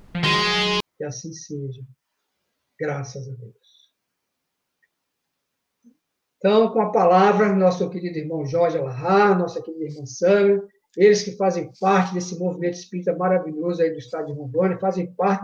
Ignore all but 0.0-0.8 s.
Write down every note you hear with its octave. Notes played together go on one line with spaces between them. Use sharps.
F3
D#3 F#3 G#3